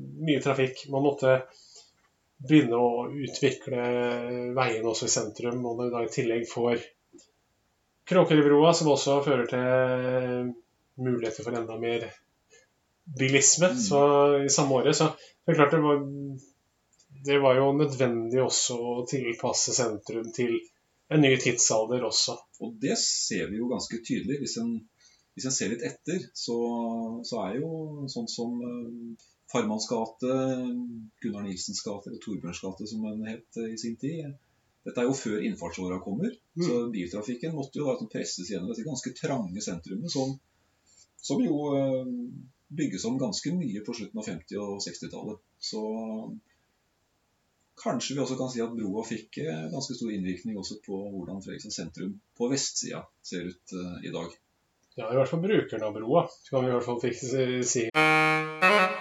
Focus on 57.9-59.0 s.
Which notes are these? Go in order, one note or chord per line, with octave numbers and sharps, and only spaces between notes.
D#3
F#3
G#3
F#3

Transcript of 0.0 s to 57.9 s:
mye trafikk. Man måtte begynne å utvikle veiene også i sentrum. Og når du da i tillegg får Kråkerudbrua, som også fører til muligheter for enda mer bilisme, Mm. så i samme året, så det er klart det var det var jo nødvendig også å tilpasse sentrum til en ny tidsalder også. Og det ser vi jo ganske tydelig. Hvis en, hvis en ser litt etter, så, så er jo sånn som eh, Farmanns gate, Gunnar Nilsens gate, eller Torbjørns gate som den het eh, i sin tid. Dette er jo før innfartsåra kommer, Mm. så biltrafikken måtte jo da presses gjennom dette ganske trange sentrumet, som, som jo eh, bygges om ganske mye på slutten av 50- og 60-tallet. Så kanskje vi også kan si at broa fikk eh, ganske stor innvirkning også på hvordan Fredrikstad sentrum på vestsida ser ut eh, i dag. Ja, i hvert fall brukeren av broa, kan vi i hvert fall fikk, si.